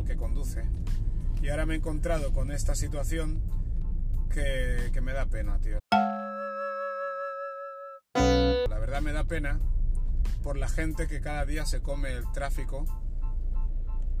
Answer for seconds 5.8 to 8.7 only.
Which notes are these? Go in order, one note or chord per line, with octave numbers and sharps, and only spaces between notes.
G#3 C#5 F#5 A5 E6
B1 B3 C#4 F5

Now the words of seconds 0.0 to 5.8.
que conduce. Y ahora me he encontrado con esta situación que, que me da pena, tío.